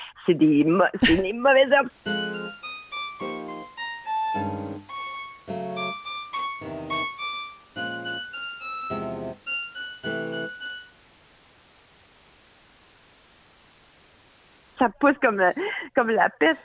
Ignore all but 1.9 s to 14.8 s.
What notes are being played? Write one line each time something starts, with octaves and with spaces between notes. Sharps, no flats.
F3 G#3 C4 F4 A4 F#6
F6
D#6
D6
F3 A#3 D#4 G4 C5 C#6
C6
A#5
A5
G2 D#3 G#3 C#4
C#6
C#3 F#3 A3
D6
D6
C#6
E2 C3 D#3
C#6
D6
A#2 F3 G#3 C#4 F4 F#6
F#6
F6
E6
E2 C3 F3 G#3
F6
F#6
C3 E3 A3 F#6
F#6
F#6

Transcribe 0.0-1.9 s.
c'est des, c'est des mauvaises herbes.